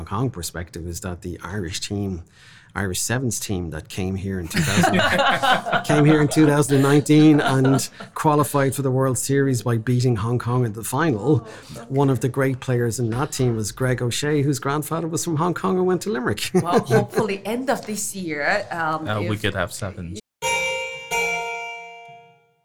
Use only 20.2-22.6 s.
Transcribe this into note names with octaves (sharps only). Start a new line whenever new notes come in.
A#4 C5 G#5 A#5
A#4 F5 G#5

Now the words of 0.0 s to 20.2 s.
Kong perspective, is that the Irish team. Irish Sevens team that came here in 2000, came here in 2019 and qualified for the World Series by beating Hong Kong in the final. One of the great players in that team was Greg O'Shea, whose grandfather was from Hong Kong and went to Limerick. well, hopefully, end of this year, um, uh, if, we could have sevens.